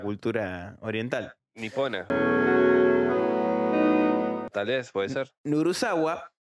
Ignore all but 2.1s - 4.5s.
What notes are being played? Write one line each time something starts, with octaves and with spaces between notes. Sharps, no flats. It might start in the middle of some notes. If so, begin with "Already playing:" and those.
Already playing: E2 B2 F#3 A3 C#4
F#4
A2 F#3 B3
D#4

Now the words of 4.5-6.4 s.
tal vez, puede ser. Nurusawa